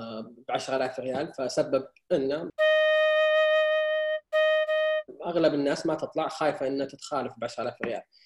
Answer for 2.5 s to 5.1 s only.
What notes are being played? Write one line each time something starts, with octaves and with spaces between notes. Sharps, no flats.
D#5
D#5
D#5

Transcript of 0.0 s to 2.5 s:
ب 10000 ريال. فسبب إن